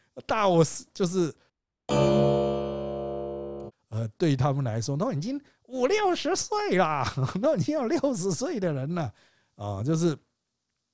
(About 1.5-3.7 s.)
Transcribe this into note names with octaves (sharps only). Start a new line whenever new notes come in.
C#2 D4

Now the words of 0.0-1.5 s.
大我就是